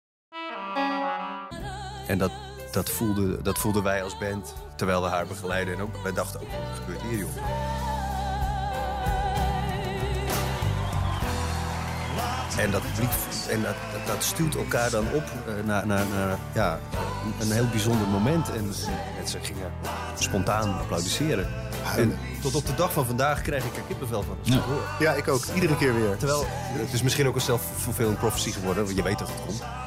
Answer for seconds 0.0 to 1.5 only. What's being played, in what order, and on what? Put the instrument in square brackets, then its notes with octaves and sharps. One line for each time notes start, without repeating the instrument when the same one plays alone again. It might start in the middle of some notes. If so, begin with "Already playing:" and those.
[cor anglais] E4
A#3
G3
[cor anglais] G3 [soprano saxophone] C#4
[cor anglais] G3
G3
F#3
G3